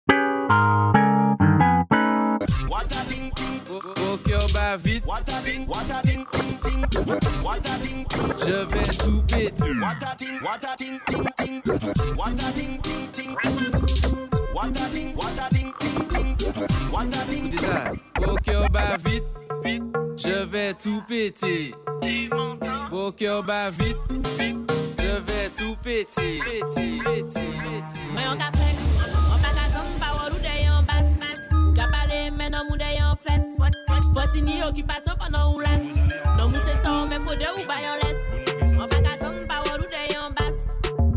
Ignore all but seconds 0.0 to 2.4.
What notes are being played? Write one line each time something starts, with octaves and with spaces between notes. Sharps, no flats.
C#4 G4 G#4 B4 C#5
G#2 G#3 A#4 C6
C#3 G#3 A4 A#4 D5 G#5
G2 D3 D#3
F2 B3 B4 G#5
A3 C#4 D#4 B4